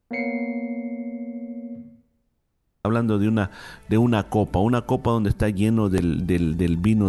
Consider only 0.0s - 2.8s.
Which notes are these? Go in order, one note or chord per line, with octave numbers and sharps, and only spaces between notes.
A#3 B3 C#5 C7 C#7